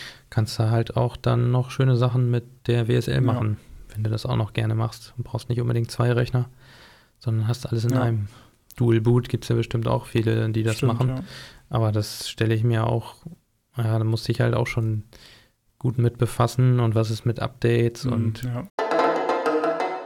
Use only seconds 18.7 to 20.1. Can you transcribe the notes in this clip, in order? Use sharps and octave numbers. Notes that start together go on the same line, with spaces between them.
A3
E3
F3
E3
F#3
F3
D#3
E3
F#3